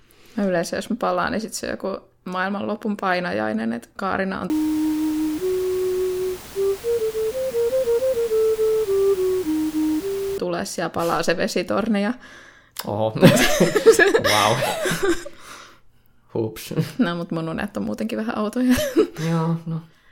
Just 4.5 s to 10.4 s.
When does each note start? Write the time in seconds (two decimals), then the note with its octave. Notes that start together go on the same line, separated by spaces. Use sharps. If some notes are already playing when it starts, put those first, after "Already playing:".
Already playing: D#4
5.40 F#4
6.56 G4
6.84 A#4
7.00 A4
7.13 A4
7.33 C5
7.52 A#4
7.71 C5
7.85 A#4
8.00 C5
8.15 A#4
8.29 A4
8.58 A4
8.86 G4
9.16 F#4
9.45 D#4
9.73 D#4
10.02 G4